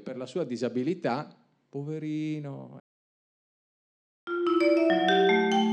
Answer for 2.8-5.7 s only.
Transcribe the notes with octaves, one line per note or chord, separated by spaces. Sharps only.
F4
E4
D5
E5
F#3
G4
A3
G5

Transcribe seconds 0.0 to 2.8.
per la sua disabilità, poverino,